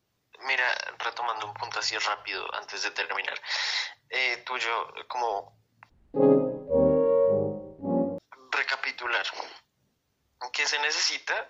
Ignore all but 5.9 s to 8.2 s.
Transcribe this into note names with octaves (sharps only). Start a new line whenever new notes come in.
C3 D#3 G3 C#4 G#4 C5
D#2 D#3 G3 C4 A#4 C#5
G#2 D#3 G3
G2 F3 A#3 C#4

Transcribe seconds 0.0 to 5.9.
mira, retomando un punto así rápido antes de terminar, eh, tuyo, como